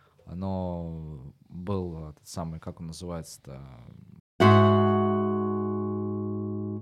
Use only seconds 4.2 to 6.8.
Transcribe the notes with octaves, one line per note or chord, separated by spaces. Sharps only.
G#2 F#4 E5 F#5